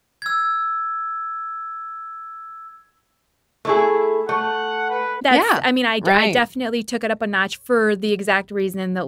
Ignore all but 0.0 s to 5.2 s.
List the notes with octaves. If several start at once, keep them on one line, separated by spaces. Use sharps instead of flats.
E6 G#6
A3 E4 G#4
A3 F#5
B4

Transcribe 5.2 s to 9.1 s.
That's Yeah. I mean, I, I definitely took it up a notch for the exact reason that